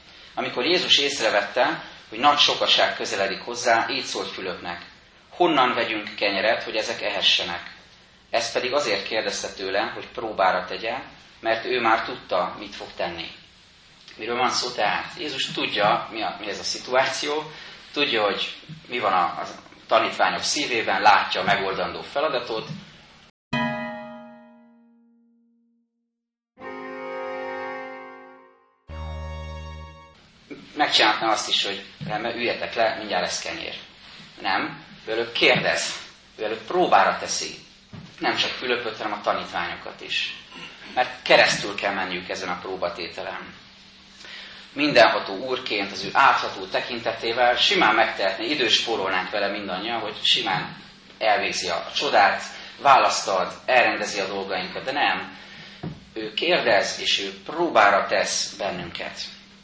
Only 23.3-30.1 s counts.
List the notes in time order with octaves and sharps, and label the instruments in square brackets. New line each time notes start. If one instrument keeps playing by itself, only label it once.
[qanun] A#3 D#5 G#5 B5
[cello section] C4 F#4 G#4 A#4 C5
[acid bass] D#2 [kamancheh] C#5 A#5